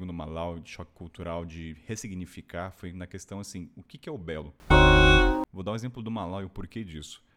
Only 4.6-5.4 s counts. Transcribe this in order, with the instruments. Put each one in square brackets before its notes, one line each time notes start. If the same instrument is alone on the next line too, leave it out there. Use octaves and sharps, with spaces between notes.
[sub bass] F1 [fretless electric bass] D2 [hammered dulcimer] C4 D#4 C#5 [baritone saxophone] F#4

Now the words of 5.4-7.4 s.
Vou dar um exemplo do Malau e o porquê disso.